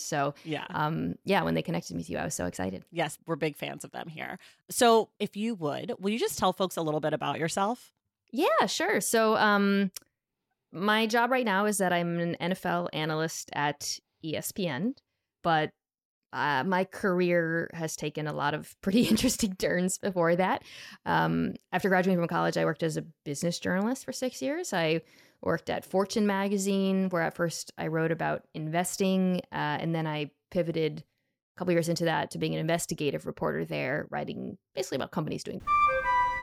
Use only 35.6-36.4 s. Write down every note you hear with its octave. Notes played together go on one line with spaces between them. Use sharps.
D6
C5
B5